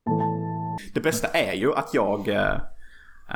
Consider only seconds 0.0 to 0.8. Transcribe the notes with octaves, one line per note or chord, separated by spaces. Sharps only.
A2 E3 A3 A5
A5